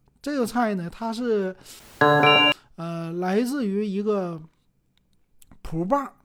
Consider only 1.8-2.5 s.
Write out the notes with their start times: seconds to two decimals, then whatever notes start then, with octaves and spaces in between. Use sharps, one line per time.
2.01 D3 G#6
2.23 D3 D7 F7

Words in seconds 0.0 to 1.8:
这个菜呢，它是。